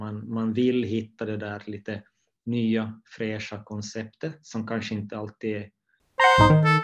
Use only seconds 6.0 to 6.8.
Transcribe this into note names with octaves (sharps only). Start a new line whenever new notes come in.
C5 F#5 A#5
B1 G#2 D#4
D#3
A4